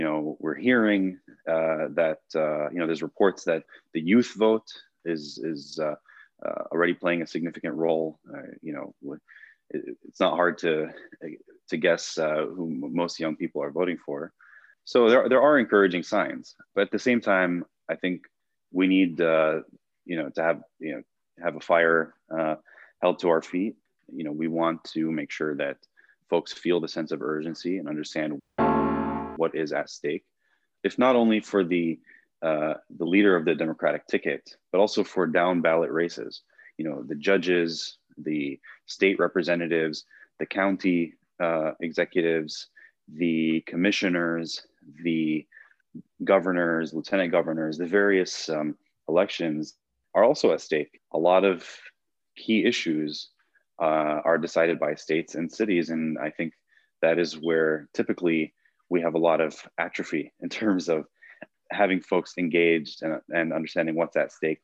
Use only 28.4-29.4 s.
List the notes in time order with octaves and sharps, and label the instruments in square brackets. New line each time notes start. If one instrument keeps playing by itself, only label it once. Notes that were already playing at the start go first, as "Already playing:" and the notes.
[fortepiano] D#2 A3 C#4 F4 A5